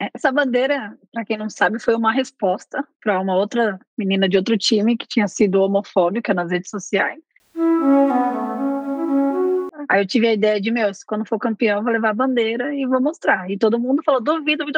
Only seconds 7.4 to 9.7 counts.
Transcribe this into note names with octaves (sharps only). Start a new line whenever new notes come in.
E4
C#4
C#4
B3
A3
C#4
C#4
E4
C#4
F#4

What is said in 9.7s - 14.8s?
Aí eu tive a ideia de, meu, quando for campeão, eu vou levar a bandeira e vou mostrar. E todo mundo falou, duvido, duvido.